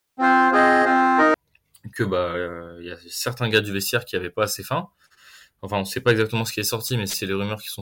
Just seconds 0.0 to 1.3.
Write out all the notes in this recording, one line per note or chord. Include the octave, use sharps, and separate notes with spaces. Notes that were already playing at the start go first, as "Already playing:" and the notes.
C4 F4 C5
C4 F4 G#4 C5 D#5
C4 F4 C5
D#4 A#4